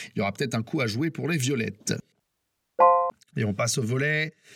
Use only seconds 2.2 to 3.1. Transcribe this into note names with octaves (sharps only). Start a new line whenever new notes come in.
C5 F5 A5 C6